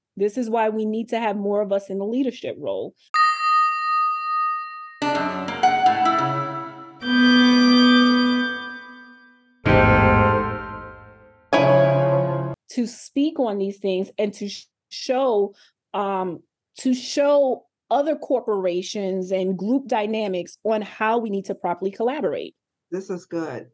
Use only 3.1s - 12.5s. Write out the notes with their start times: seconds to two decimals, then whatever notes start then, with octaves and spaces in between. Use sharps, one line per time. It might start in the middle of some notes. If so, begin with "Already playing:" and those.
3.14 D#6 A#6
5.02 D4
5.15 F#2
5.48 A#3
5.63 F#5
5.86 A2
6.05 E4
6.18 C#3
7.04 B3 D6 G6
9.66 A1 E2 G#2 D#4 G4 A4 C5 F6
11.53 C#3 F3 E4 C#5 G#5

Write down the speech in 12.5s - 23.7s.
to speak on these things and to show um, to show other corporations and group dynamics on how we need to properly collaborate. This is good.